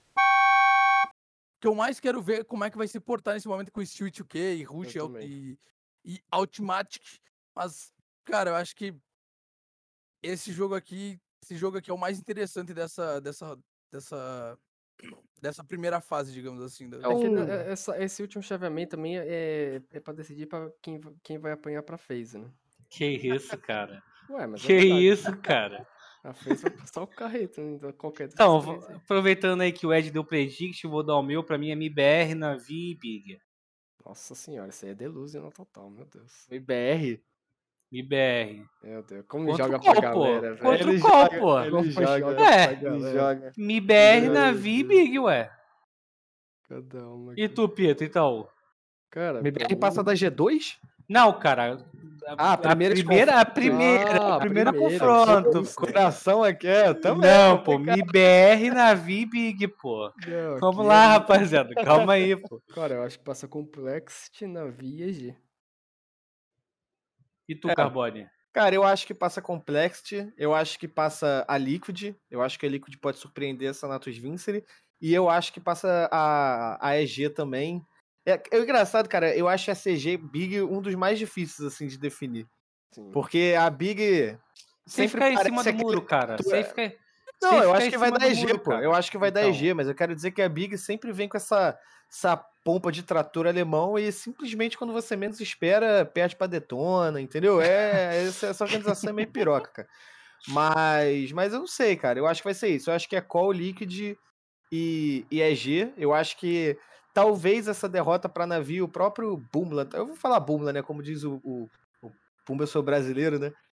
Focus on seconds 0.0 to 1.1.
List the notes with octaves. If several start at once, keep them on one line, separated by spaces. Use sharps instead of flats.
G5 C#6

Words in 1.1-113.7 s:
Que eu mais quero ver como é que vai se portar nesse momento com Steel 2K e Rush e, e Automatic. Mas, cara, eu acho que esse jogo aqui. Esse jogo aqui é o mais interessante dessa. dessa. dessa. dessa primeira fase, digamos assim. da- É Um- é- essa- esse último chaveamento também é, é pra decidir pra quem, quem vai apanhar pra FaZe, né? Que isso, cara. Ué, mas é Que verdade. isso, cara. A FaZe vai passar o carreto, né? Então, qualquer Então, vou- aí. aproveitando aí que o Ed deu predict, vou dar o meu. Pra mim é MBR, Navi e Big. Nossa senhora, isso aí é delusional total, meu Deus. IBR. MBR. Meu Deus, como Contra joga o pra galera, velho. Contra Ele o qual, joga- pô? Ele joga. joga É, Ele joga. MBR, Meu Navi e. Big, ué. Cada uma E tu, Pietro, então? Cara, MBR pra passa da G2? Não, cara. Ah, a primeira primeira, a primeira, Ah, o primeiro primeira. confronto. Isso. Coração aqui é também. Não, pô, MBR, Navi e Big, pô. Não, Vamos aqui lá, rapaziada. Calma aí, pô. Cara, eu acho que passa Complexity, Navi e EG. E tu, É. Carbone? Cara, eu acho que passa Complexity, eu acho que passa a Liquid, eu acho que a Liquid pode surpreender essa Natus Vincere, e eu acho que passa a, a EG também. É, é engraçado, cara, eu acho a CG Big um dos mais difíceis, assim, de definir. Sim. Porque a Big Sem sempre ficar em cima do aquele- muro, cara. tu- Sem ficar... Não, eu acho que vai dar EG, muro, pô. cara. Eu acho que vai dar Então. EG, mas eu quero dizer que a Big sempre vem com essa, essa pompa de trator alemão e simplesmente quando você menos espera, perde pra detona, entendeu? É, essa, organização é meio piroca, cara. Mas, mas eu não sei, cara. Eu acho que vai ser isso. Eu acho que é Call, Liquid e, e EG. Eu acho que talvez essa derrota pra navio, o próprio Bumbla, eu vou falar Bumbla, né? Como diz o, o, o eu sou brasileiro, né?